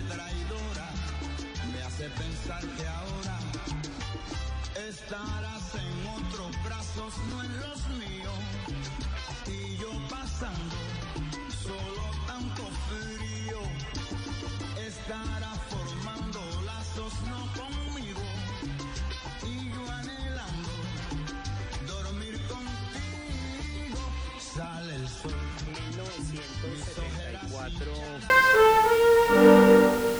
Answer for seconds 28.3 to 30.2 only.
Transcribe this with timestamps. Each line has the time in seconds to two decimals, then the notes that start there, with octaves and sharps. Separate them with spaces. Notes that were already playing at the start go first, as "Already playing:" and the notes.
Already playing: C5
28.56 A4
28.92 A#4
29.28 G3 B3 D4